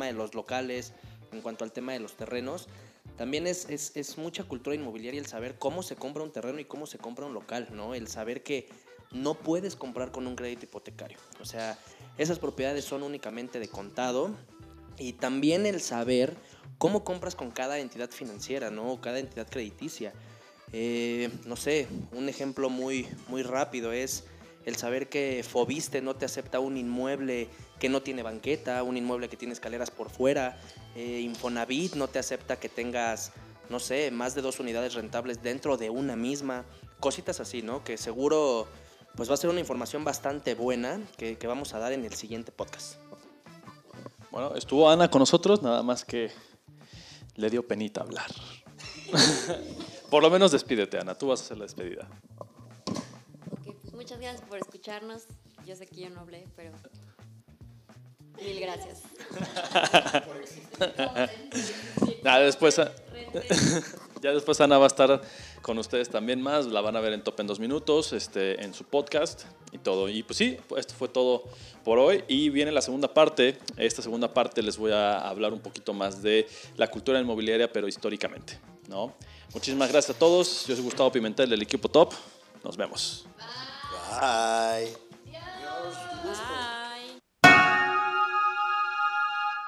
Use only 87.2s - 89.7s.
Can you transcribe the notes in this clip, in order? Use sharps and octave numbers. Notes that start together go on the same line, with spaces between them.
F#4 G#5 D#6 F6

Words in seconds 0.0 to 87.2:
de los locales, en cuanto al tema de los terrenos, también es, es, mucha cultura inmobiliaria el saber cómo se compra un terreno y cómo se compra un local, ¿no? El saber que no puedes comprar con un crédito hipotecario. O sea, esas propiedades son únicamente de contado. Y también el saber cómo compras con cada entidad financiera, ¿no? Cada entidad crediticia. Eh, no sé, un ejemplo muy, muy rápido es el saber que Fobiste no te acepta un inmueble que no tiene banqueta, un inmueble que tiene escaleras por fuera, eh, Infonavit no te acepta que tengas, no sé, más de dos unidades rentables dentro de una misma, cositas así, ¿no? Que seguro pues va a ser una información bastante buena que, que vamos a dar en el siguiente podcast. Bueno, estuvo Ana con nosotros, nada más que le dio penita hablar. por lo menos despídete, Ana, tú vas a hacer la despedida muchas gracias por escucharnos. Yo sé que yo no hablé, pero mil gracias. ya, después, ya después Ana va a estar con ustedes también más. La van a ver en Top en dos minutos, este, en su podcast y todo. Y pues sí, esto fue todo por hoy. Y viene la segunda parte. Esta segunda parte les voy a hablar un poquito más de la cultura inmobiliaria, pero históricamente. ¿no? Muchísimas gracias a todos. Yo soy Gustavo Pimentel del equipo Top. Nos vemos. Bye.